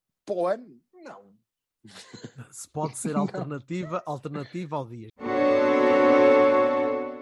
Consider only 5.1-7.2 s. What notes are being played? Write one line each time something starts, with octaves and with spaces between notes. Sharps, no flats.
B3 C4 D4 F#4 A4 C#5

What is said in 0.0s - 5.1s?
Para o ano, não. Se pode ser alternativa, alternativa ao dia.